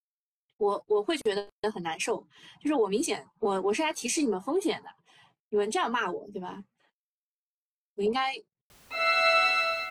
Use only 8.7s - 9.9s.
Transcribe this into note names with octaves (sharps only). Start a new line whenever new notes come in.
E5 F#5 E6 C7